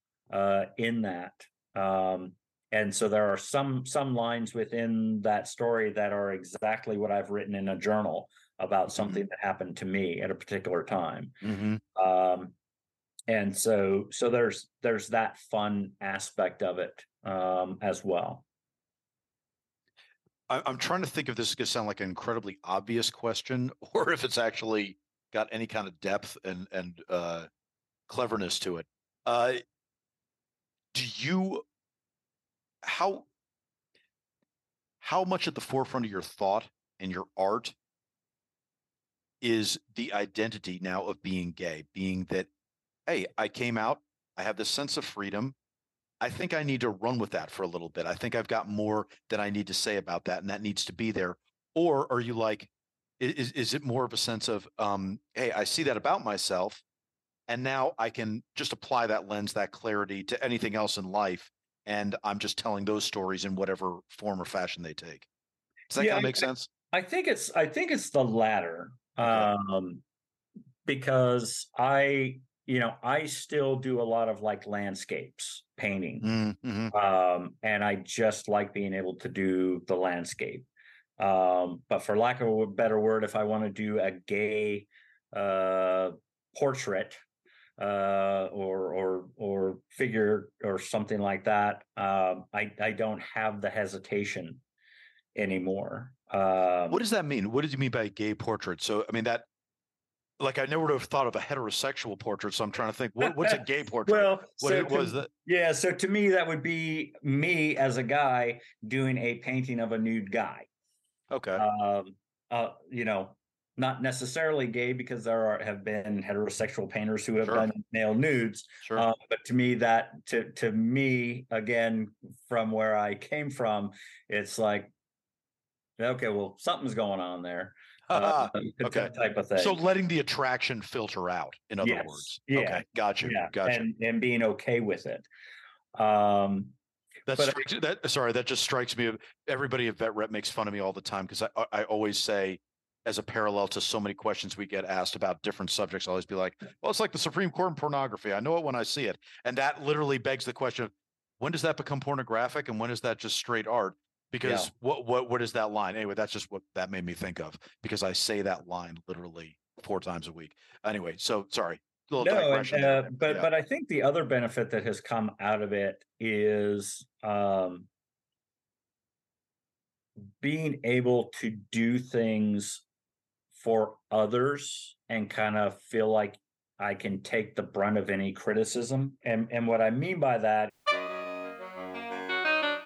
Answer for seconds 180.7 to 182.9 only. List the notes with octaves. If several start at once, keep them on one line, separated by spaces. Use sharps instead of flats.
D5
F#2 D#5
F#2
F#2
A#3
F#3
F#2
A#3
F#2
F#3 F#4
F#3 D#4
D4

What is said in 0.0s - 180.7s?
uh, in that. Um, and so there are some some lines within that story that are exactly what I've written in a journal about mm-hmm. something that happened to me at a particular time. Mm-hmm. Um, and so so there's there's that fun aspect of it um, as well. I'm trying to think if this is going to sound like an incredibly obvious question, or if it's actually got any kind of depth and and uh, cleverness to it. Uh, do you how how much at the forefront of your thought and your art is the identity now of being gay being that hey i came out i have this sense of freedom. I think i need to run with that for a little bit. I think i've got more that i need to say about that and that needs to be there. Or are you like Is is it more of a sense of um, hey, I see that about myself, and now I can just apply that lens, that clarity to anything else in life, and I'm just telling those stories in whatever form or fashion they take. Does that yeah, kind of make I, sense? I think it's I think it's the latter. Okay. Um, because I, you know, I still do a lot of like landscapes painting. Mm-hmm. Um, and I just like being able to do the landscape. Um, but for lack of a better word, if I want to do a gay uh, portrait uh, or or or figure or something like that, um, I I don't have the hesitation anymore. Um, what does that mean? What did you mean by gay portrait? So I mean that like I never would have thought of a heterosexual portrait. So I'm trying to think what, what's a gay portrait? well, what so was that? Yeah, so to me that would be me as a guy doing a painting of a nude guy. Okay. Um, uh, you know, not necessarily gay because there are have been heterosexual painters who have sure. done male nudes. Sure. Uh, but to me, that to to me again from where I came from, it's like okay, well something's going on there. Uh, okay. Type of thing. So letting the attraction filter out, in other yes. words. Yeah. Okay. Gotcha. Yeah. Gotcha. And, and being okay with it. Um, that strikes, that sorry, that just strikes me. Everybody at Vet Rep makes fun of me all the time because I I always say, as a parallel to so many questions we get asked about different subjects, I always be like, well, it's like the Supreme Court in pornography. I know it when I see it, and that literally begs the question: when does that become pornographic, and when is that just straight art? because yeah. what what what is that line anyway that's just what that made me think of because i say that line literally four times a week anyway so sorry no, uh, but yeah. but i think the other benefit that has come out of it is um, being able to do things for others and kind of feel like i can take the brunt of any criticism and and what i mean by that